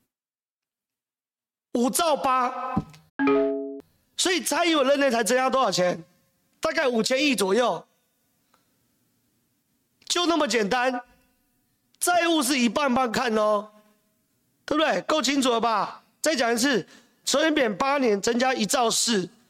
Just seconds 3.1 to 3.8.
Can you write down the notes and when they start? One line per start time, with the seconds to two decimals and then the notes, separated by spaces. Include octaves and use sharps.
3.19 C#4
3.27 G#4
3.35 E5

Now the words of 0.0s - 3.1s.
五兆八。